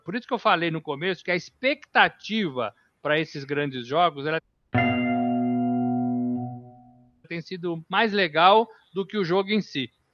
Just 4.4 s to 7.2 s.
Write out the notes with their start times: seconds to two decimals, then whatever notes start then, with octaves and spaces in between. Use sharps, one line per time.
4.75 B2 F5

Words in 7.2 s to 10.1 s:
tem sido mais legal do que o jogo em si.